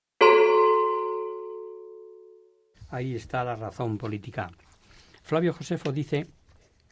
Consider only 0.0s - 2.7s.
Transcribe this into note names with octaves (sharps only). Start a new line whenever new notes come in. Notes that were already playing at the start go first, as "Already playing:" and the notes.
F#4 A4 C#5 A#5 C6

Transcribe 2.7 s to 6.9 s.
ahí está la razón política. Flavio Josefo dice